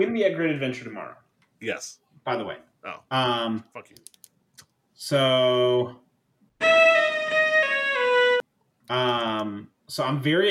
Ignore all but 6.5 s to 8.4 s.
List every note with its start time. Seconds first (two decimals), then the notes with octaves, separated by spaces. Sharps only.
6.62 E5
6.95 D#5
7.29 D#5
7.63 C#5
7.97 B4